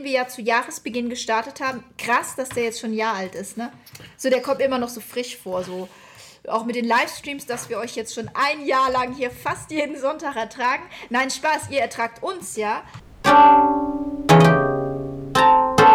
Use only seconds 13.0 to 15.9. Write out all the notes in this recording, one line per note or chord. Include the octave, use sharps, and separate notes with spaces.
C#4 D4 G4 C#5
E2 C#3 E3 C#5 D#5
G4 D#5
C4 A5 A#5
B3 C#4 A4 C5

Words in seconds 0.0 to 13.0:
wir ja zu Jahresbeginn gestartet haben. Krass, dass der jetzt schon ein Jahr alt ist, ne? So, der kommt immer noch so frisch vor, so auch mit den Livestreams, dass wir euch jetzt schon ein Jahr lang hier fast jeden Sonntag ertragen. Nein, Spaß, ihr ertragt uns ja.